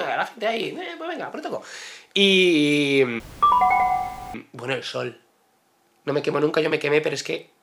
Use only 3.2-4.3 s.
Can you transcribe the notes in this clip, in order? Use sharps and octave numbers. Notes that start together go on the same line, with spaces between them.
D6
B5
F#5
G5
F#5